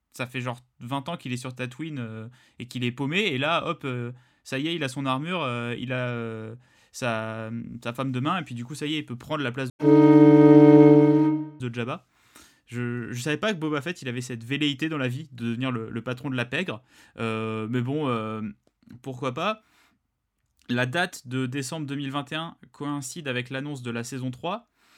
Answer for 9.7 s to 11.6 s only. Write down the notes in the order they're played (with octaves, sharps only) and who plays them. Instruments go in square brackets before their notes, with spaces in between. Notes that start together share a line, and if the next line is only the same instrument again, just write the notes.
[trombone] D3 [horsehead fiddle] D#4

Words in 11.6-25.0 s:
de Jabba. Je ne savais pas que Boba Fett, il avait cette velléité dans la vie de devenir le, patron de la pègre. Euh, mais bon, euh, pourquoi pas. La date de décembre 2021 coïncide avec l'annonce de la saison 3.